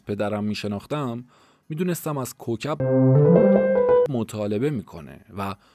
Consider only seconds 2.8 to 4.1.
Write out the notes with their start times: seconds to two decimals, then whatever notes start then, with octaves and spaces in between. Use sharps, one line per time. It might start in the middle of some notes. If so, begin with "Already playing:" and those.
Already playing: C3 C5
3.15 D3 A4
3.25 F3 B4
3.36 A3 C5
3.42 G3
3.56 C5
3.75 B4
3.89 B4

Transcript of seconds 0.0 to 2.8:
پدرم می شناختم می‌دونستم از کوکب